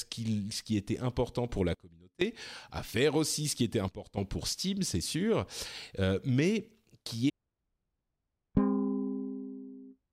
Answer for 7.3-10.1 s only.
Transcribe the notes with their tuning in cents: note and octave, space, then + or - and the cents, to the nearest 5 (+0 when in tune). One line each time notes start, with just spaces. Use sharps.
G#3 -45 C4 +0